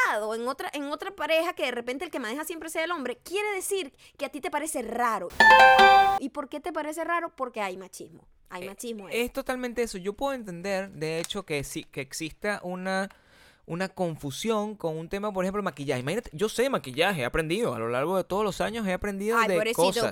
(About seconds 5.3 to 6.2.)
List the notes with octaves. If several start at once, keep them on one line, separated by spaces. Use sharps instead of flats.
A5
C5
G5
G4 G5